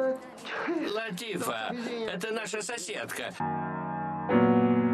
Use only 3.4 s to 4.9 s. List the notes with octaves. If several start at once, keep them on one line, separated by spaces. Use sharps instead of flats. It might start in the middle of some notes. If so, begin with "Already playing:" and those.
Already playing: F#2 D#3 A#3
A#2 F#3 B3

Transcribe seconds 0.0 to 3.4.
Латифа, это наша соседка.